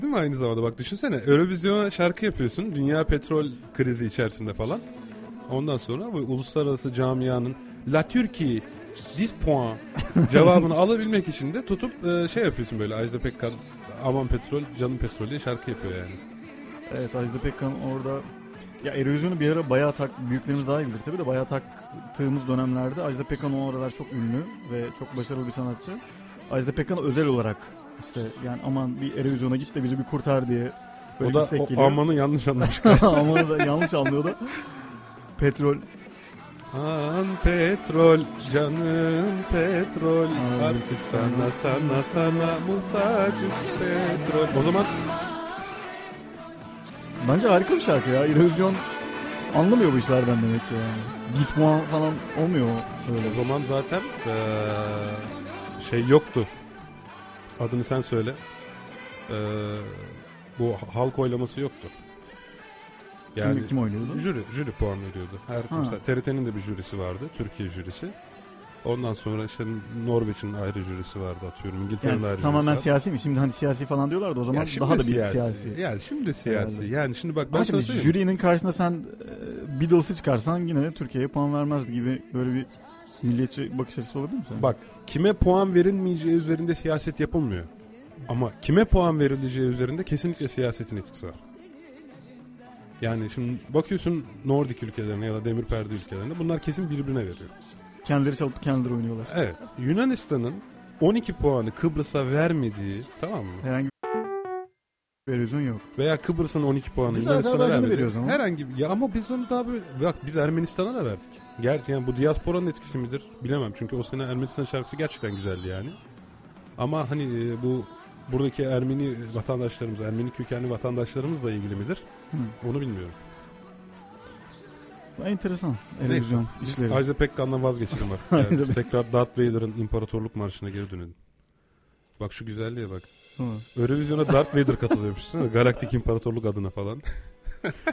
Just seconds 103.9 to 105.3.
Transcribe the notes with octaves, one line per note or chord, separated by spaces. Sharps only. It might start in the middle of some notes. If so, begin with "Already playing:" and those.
F#4 A4
A3
G4
F#4